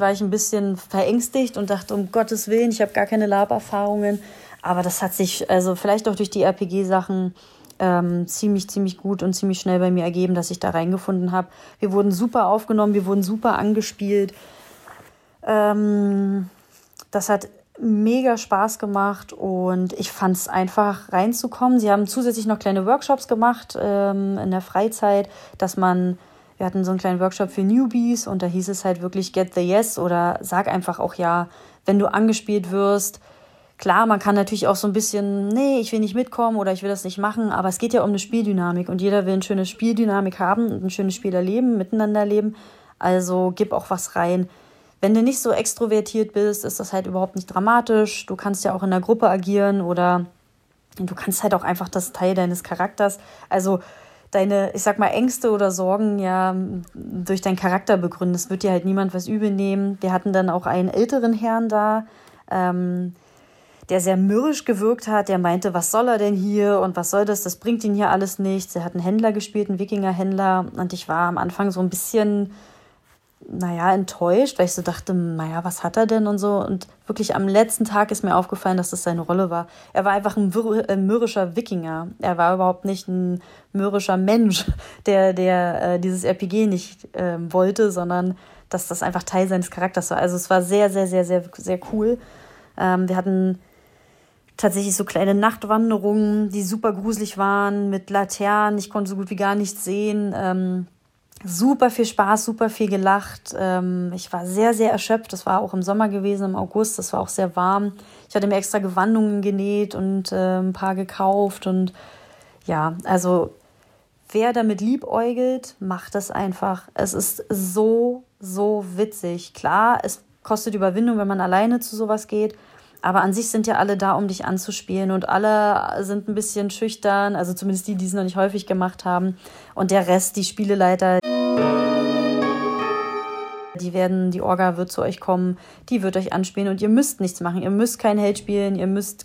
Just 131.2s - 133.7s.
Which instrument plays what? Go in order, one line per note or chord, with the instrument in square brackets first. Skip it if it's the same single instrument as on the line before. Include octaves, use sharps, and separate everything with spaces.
[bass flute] B3 [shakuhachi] F4 [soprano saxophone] D#5
[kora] D3 D#4 [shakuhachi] G#4
[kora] C#5 [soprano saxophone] G5
[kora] A4 D#5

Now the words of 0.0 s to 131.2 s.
war ich ein bisschen verängstigt und dachte, um Gottes Willen, ich habe gar keine Lab-Erfahrungen. Aber das hat sich, also vielleicht auch durch die RPG-Sachen, ähm, ziemlich, ziemlich gut und ziemlich schnell bei mir ergeben, dass ich da reingefunden habe. Wir wurden super aufgenommen, wir wurden super angespielt. Ähm, das hat mega Spaß gemacht und ich fand es einfach reinzukommen. Sie haben zusätzlich noch kleine Workshops gemacht ähm, in der Freizeit, dass man, wir hatten so einen kleinen Workshop für Newbies und da hieß es halt wirklich Get the Yes oder sag einfach auch ja, wenn du angespielt wirst, Klar, man kann natürlich auch so ein bisschen, nee, ich will nicht mitkommen oder ich will das nicht machen, aber es geht ja um eine Spieldynamik und jeder will eine schöne Spieldynamik haben und ein schönes Spiel erleben, miteinander erleben. Also gib auch was rein. Wenn du nicht so extrovertiert bist, ist das halt überhaupt nicht dramatisch. Du kannst ja auch in der Gruppe agieren oder du kannst halt auch einfach das Teil deines Charakters, also deine, ich sag mal, Ängste oder Sorgen ja durch deinen Charakter begründen. Das wird dir halt niemand was übel nehmen. Wir hatten dann auch einen älteren Herrn da, ähm, der sehr mürrisch gewirkt hat, der meinte, was soll er denn hier und was soll das, das bringt ihn hier alles nichts. Er hat einen Händler gespielt, einen Wikingerhändler und ich war am Anfang so ein bisschen, naja, enttäuscht, weil ich so dachte, naja, was hat er denn und so. Und wirklich am letzten Tag ist mir aufgefallen, dass das seine Rolle war. Er war einfach ein, ein äh, mürrischer Wikinger. Er war überhaupt nicht ein mürrischer Mensch, der, der äh, dieses RPG nicht äh, wollte, sondern dass das einfach Teil seines Charakters war. Also es war sehr, sehr, sehr, sehr, sehr cool. Ähm, wir hatten tatsächlich so kleine Nachtwanderungen, die super gruselig waren, mit Laternen. Ich konnte so gut wie gar nichts sehen. Ähm, super viel Spaß, super viel gelacht. Ähm, ich war sehr, sehr erschöpft. Das war auch im Sommer gewesen, im August. Das war auch sehr warm. Ich hatte mir extra Gewandungen genäht und äh, ein paar gekauft. Und ja, also wer damit liebäugelt, macht das einfach. Es ist so, so witzig. Klar, es kostet Überwindung, wenn man alleine zu sowas geht. Aber an sich sind ja alle da, um dich anzuspielen und alle sind ein bisschen schüchtern, also zumindest die, die es noch nicht häufig gemacht haben. Und der Rest, die Spieleleiter,